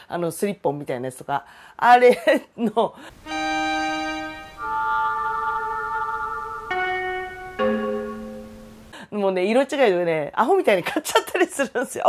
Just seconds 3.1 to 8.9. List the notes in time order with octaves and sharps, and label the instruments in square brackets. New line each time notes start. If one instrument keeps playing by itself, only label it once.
[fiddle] D#4 G5
[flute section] A4 D6 E6 F6
[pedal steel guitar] F#4
[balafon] A3 G#4 C5 C#6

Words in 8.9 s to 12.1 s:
もうね、色違いでね、アホみたいに買っちゃったりするんですよ。